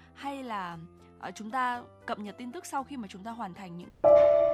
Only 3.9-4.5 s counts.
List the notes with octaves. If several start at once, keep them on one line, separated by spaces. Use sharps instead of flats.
D5 E5